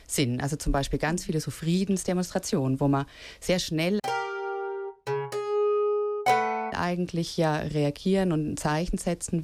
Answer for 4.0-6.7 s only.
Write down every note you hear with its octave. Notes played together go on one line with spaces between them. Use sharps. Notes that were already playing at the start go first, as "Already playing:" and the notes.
G4 A#4
C#3
G#4
A3 B4 F#5